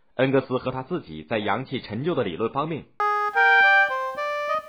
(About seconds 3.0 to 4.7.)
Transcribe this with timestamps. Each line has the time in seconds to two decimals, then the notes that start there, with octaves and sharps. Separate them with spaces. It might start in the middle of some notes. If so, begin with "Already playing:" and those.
Already playing: G#4
3.36 A#4 G5
3.63 D5
3.90 C5
4.17 D5
4.48 D#5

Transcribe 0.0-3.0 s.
恩格斯和他自己在洋气陈旧的理论方面